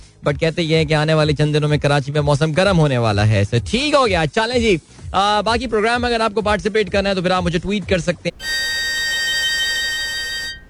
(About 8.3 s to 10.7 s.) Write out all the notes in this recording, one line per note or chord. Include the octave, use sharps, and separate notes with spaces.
G6 A#6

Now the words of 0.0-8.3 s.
but कहते हैं कि आने वाले चंद दिनों में कराची में मौसम गर्म होने वाला है सो ठीक हो गया चलें जी। आ, बाकी प्रोग्राम अगर आपको पार्टिसिपेट करना है तो फिर आप मुझे ट्वीट कर सकते